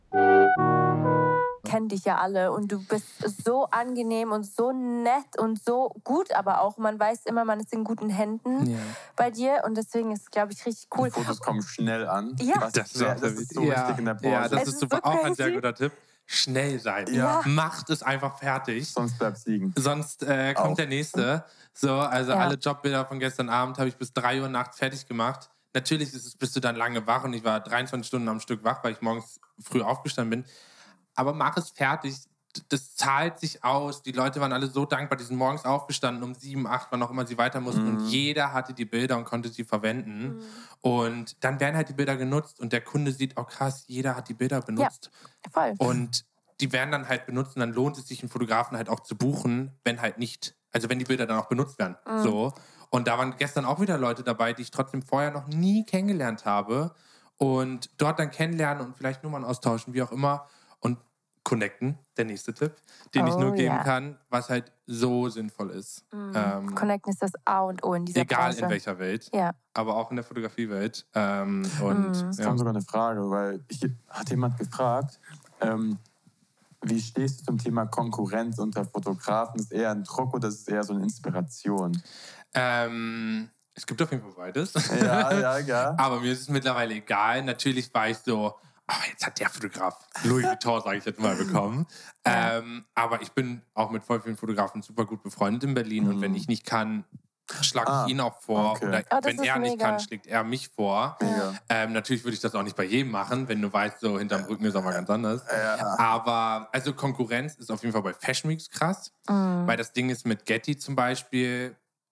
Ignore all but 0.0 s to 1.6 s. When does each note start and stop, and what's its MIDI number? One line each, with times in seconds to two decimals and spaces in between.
0.14 0.44 43
0.14 0.44 51
0.14 0.44 67
0.14 0.54 78
0.58 1.38 46
0.58 1.38 51
0.58 0.92 66
1.05 1.53 71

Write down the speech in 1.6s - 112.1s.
kennen dich ja alle und du bist so angenehm und so nett und so gut, aber auch man weiß immer, man ist in guten Händen Ja. bei dir und deswegen ist, glaube ich, richtig cool. Die Fotos kommen schnell an. Ja. Das, ist, das ist so ja, wichtig in der Branche. Ja, das Es ist ist super. so auch ein sehr guter Tipp. Schnell sein. Ja. Macht es einfach fertig. Sonst bleibt's liegen. Sonst äh, kommt Auch. der nächste. So, also Ja. alle Jobbilder von gestern Abend habe ich bis 3 Uhr nachts fertig gemacht. Natürlich ist es, bist du dann lange wach und ich war 23 Stunden am Stück wach, weil ich morgens früh aufgestanden bin. Aber mach es fertig. Das zahlt sich aus. Die Leute waren alle so dankbar. Die sind morgens aufgestanden um sieben, acht, wann auch immer sie weiter mussten. Und jeder hatte die Bilder und konnte sie verwenden. Und dann werden halt die Bilder genutzt und der Kunde sieht, oh krass, jeder hat die Bilder benutzt. Voll. Und die werden dann halt benutzt und dann lohnt es sich, einen Fotografen halt auch zu buchen, wenn halt nicht, also wenn die Bilder dann auch benutzt werden. So. Und da waren gestern auch wieder Leute dabei, die ich trotzdem vorher noch nie kennengelernt habe. Und dort dann kennenlernen und vielleicht Nummern austauschen, wie auch immer. Und connecten, der nächste Tipp, den ich Oh, nur geben ja. kann, was halt so sinnvoll ist. Ähm, Connecten ist das A und O in dieser egal Branche. in welcher Welt, Ja. aber auch in der Fotografiewelt. Ähm, und Mhm. Es ja. kam sogar eine Frage, weil ich hat jemand gefragt, ähm, wie stehst du zum Thema Konkurrenz unter Fotografen? Ist eher ein Druck oder ist es eher so eine Inspiration? ähm, es gibt auf jeden Fall beides. Ja, ja, ja. Aber mir ist es mittlerweile egal. Natürlich war ich so, oh, jetzt hat der Fotograf Louis Vuitton, sage ich jetzt mal, bekommen. Ähm, aber ich bin auch mit voll vielen Fotografen super gut befreundet in Berlin. Und wenn ich nicht kann, schlage Ah, ich ihn auch vor. okay. Oder Oh, wenn er nicht mega. kann, schlägt er mich vor. Ähm, natürlich würde ich das auch nicht bei jedem machen, wenn du weißt, so hinterm Rücken ist auch mal ganz anders. Aber also Konkurrenz ist auf jeden Fall bei Fashion Weeks krass. Weil das Ding ist mit Getty zum Beispiel,